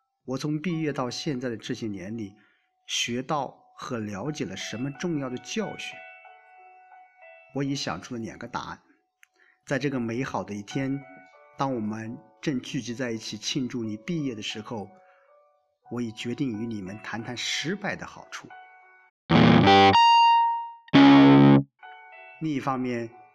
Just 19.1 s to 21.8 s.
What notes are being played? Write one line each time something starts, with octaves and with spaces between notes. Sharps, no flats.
E2 A#2
G2 G4
A#5
C#2 C#4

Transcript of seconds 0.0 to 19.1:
我从毕业到现在的这些年里，学到和了解了什么重要的教训？我已想出了两个答案。在这个美好的一天。当我们正聚集在一起庆祝你毕业的时候，我已决定与你们谈谈失败的好处。